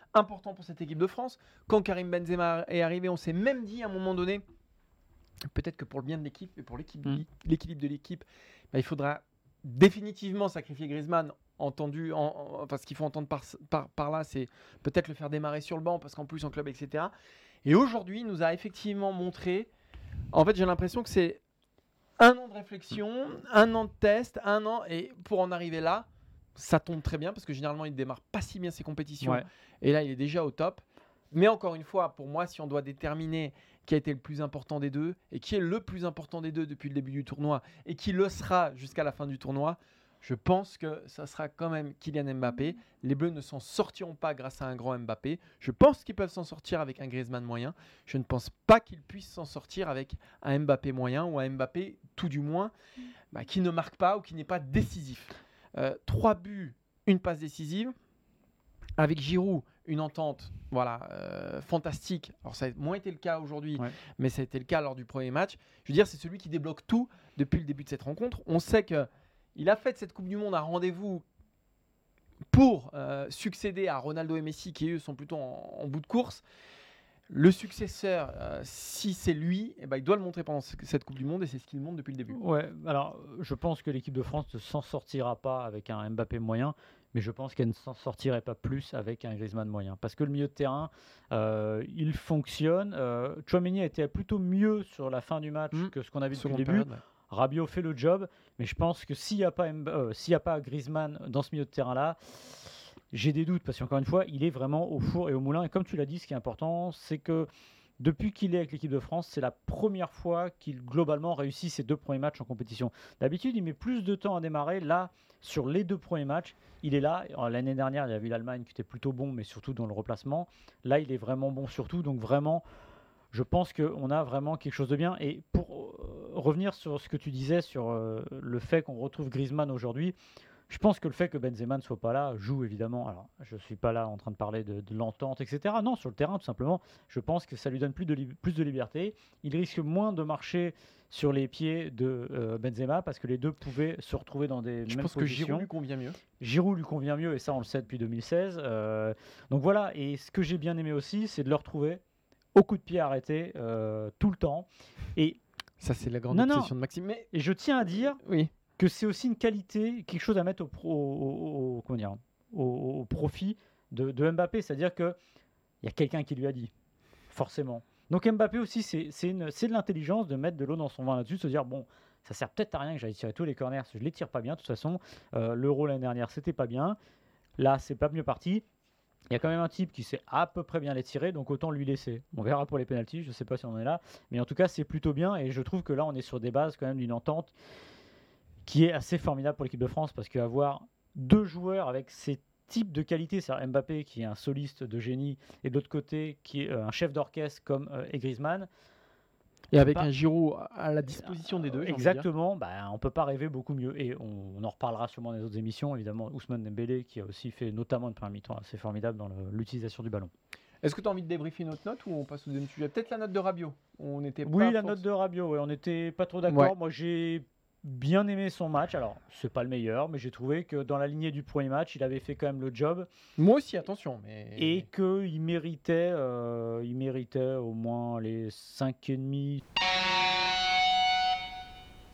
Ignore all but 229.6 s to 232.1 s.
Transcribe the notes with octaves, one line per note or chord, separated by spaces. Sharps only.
F#5 A#5